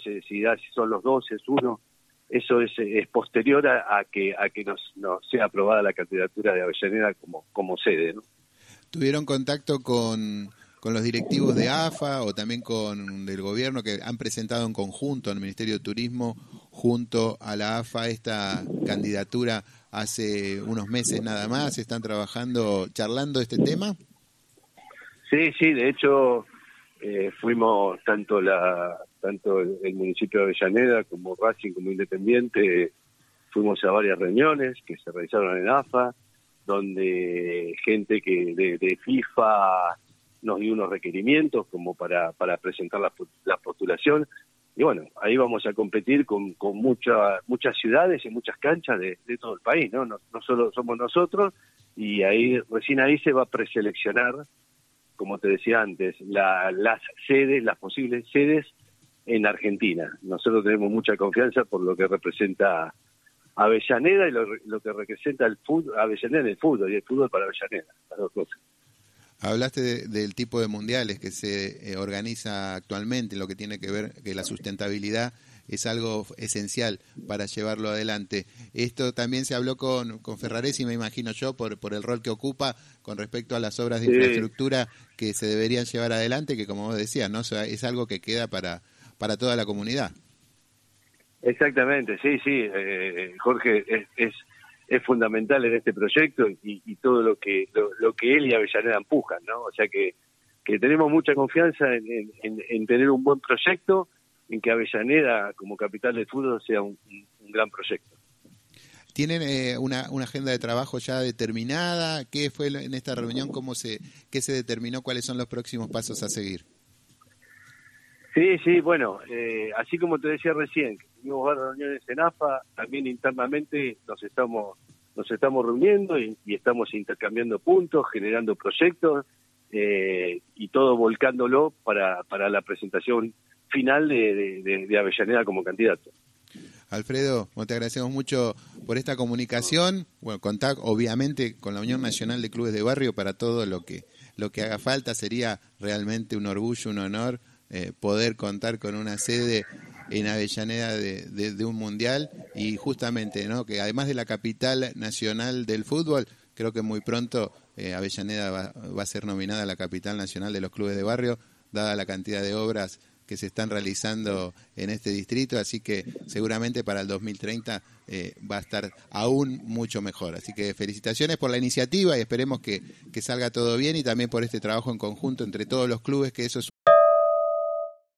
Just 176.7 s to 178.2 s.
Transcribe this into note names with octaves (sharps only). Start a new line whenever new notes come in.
D5 E5 D#6